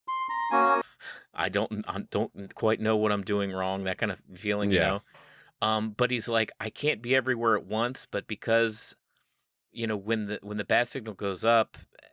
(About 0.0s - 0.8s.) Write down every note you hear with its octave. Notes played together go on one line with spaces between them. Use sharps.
C6
A#5
A#3 C#4 F#4 G#5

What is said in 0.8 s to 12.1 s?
I don't, I don't quite know what I'm doing wrong. That kind of feeling, you know. Um, but he's like, I can't be everywhere at once, but because you know when the when the bat signal goes up